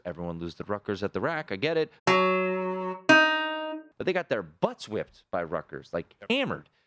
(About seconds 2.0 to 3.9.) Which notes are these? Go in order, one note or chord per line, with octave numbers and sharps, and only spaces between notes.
F#3
D#4